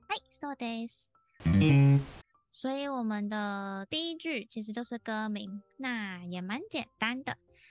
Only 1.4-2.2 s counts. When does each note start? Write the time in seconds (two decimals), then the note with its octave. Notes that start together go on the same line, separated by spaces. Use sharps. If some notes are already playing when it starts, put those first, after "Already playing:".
1.46 E2
1.53 G2
1.61 D#3
1.69 C#3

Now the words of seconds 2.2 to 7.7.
所以我们的第一句其实就是歌名，那也蛮简单的。